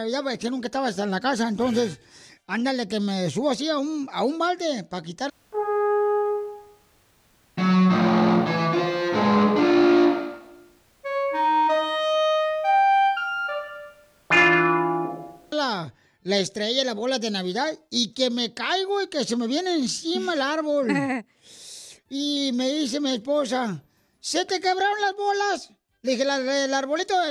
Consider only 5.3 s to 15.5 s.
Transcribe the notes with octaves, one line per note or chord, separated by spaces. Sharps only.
G#4
F#3
A2 F3
E3
F4 C5
G2 G#3
D4 F4
C#5
D#4
D#5
G5
F6
D5
E3 D4 F4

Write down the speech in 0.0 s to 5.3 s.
Navidad, porque que nunca estaba hasta en la casa, entonces, ándale que me subo así a un, a un balde para quitar